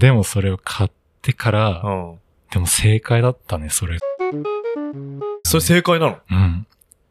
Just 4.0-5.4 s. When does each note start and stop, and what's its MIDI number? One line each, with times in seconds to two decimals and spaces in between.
4.02 4.13 73
4.20 4.29 66
4.32 4.42 50
4.45 4.59 68
4.64 4.75 70
4.76 4.90 62
4.93 5.18 49
5.21 5.34 68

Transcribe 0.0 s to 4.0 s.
でもそれを買ってから、うん。でも正解だったね、それが、ね。